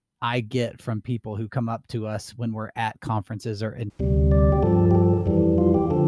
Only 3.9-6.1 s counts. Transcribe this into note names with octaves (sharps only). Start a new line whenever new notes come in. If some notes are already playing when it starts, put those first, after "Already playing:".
D2 C3 G3
D5
G4
G2 F3 A4
G4
A4
F2 E3 G3
F4
G4
D3 F3 A4